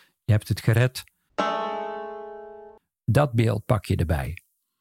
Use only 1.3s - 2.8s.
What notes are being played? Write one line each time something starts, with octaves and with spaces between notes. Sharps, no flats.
G#3 A3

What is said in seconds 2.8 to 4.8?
Dat beeld pak je erbij.